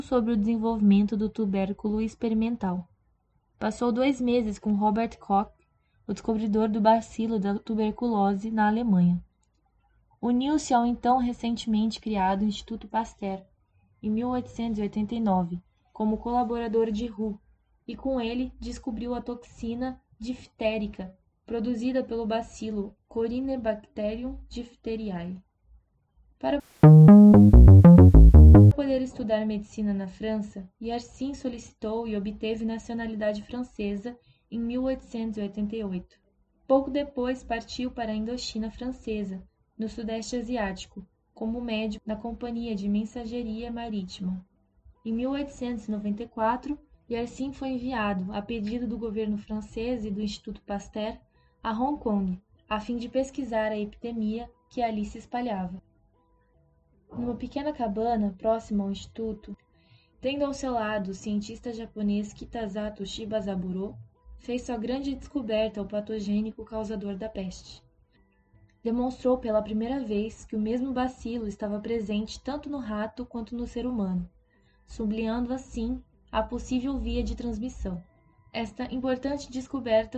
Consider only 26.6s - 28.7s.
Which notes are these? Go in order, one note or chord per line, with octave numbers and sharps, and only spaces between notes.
D#3
G#3
G#2
B1
G2
F3
F#2
A1
D#2
G#2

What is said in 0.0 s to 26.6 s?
sobre o desenvolvimento do tubérculo experimental. Passou dois meses com Robert Koch, o descobridor do bacilo da tuberculose na Alemanha. Uniu-se ao então recentemente criado Instituto Pasteur, em 1889, como colaborador de Roux, e com ele descobriu a toxina diftérica produzida pelo bacilo Corynebacterium diphtheriae. Para